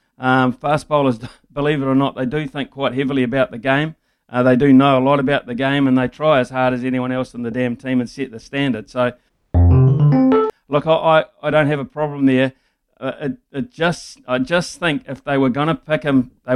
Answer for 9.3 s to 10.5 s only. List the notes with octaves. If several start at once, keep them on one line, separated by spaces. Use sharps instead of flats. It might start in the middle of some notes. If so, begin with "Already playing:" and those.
F2
C3
D#3
D3
C4
A4